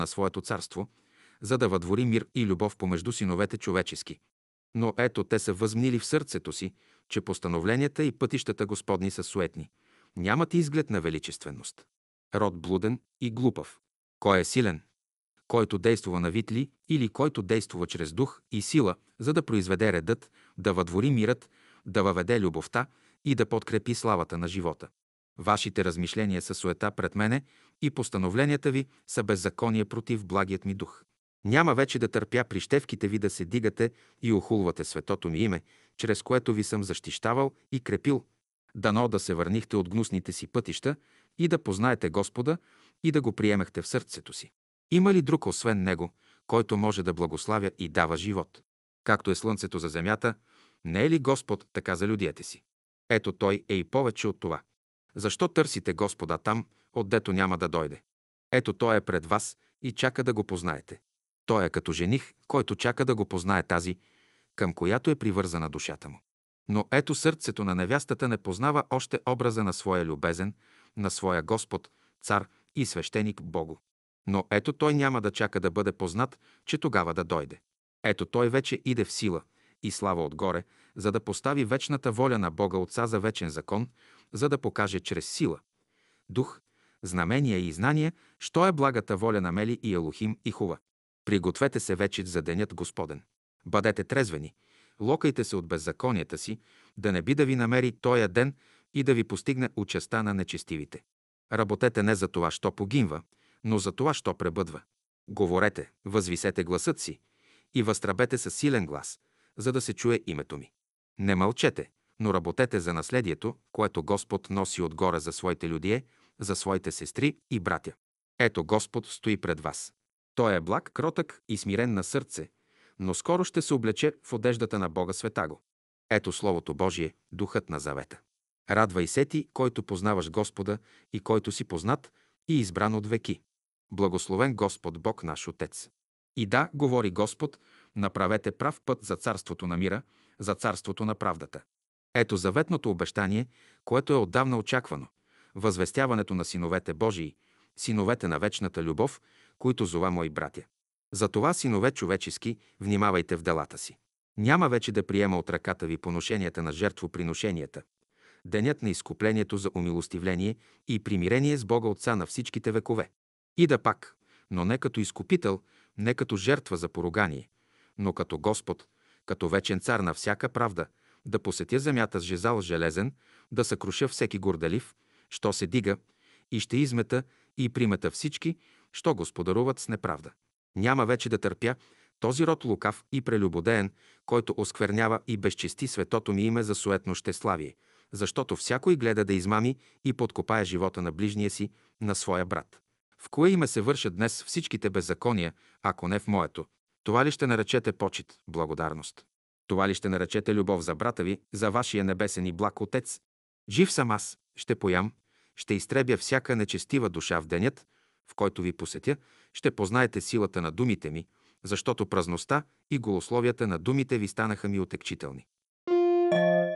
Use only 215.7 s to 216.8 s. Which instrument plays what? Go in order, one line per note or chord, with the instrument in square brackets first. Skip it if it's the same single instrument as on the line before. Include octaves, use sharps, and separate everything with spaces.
[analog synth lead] F4
[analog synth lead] F3 [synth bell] D#5